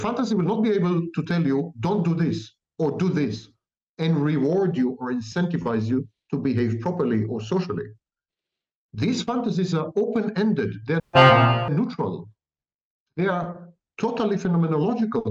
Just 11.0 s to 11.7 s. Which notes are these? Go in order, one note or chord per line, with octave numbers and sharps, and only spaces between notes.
C3 F3
A#2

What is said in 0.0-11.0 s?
fantasy will not be able to tell you, don't do this or do this, and reward you or incentivize you to behave properly or socially. These fantasies are open ended, they're